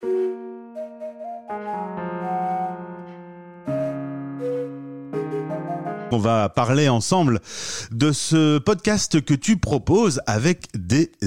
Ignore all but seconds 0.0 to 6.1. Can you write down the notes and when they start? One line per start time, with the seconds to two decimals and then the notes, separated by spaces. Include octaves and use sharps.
0.03 A#3 F#4
0.76 D#5
1.01 D#5
1.20 D#5
1.25 F5
1.48 G#3 G#5
1.65 G#5
1.73 F#3
1.97 F3
2.22 F#5
3.67 C#3 D#5
4.41 B4
5.13 D#3 G#4
5.31 G#4
5.49 F3 D#5
5.68 F5
5.85 G#3 F5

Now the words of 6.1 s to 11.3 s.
On va parler ensemble de ce podcast que tu proposes avec des